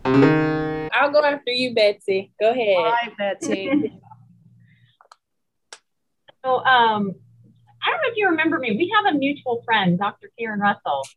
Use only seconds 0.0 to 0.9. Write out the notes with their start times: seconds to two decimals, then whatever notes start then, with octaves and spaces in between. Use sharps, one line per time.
0.05 C3
0.14 C#3
0.22 D#3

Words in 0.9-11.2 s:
I'll go after you, Betsy. Go ahead. Hi, Betsy. so, um, I don't know if you remember me. We have a mutual friend, Dr. Karen Russell.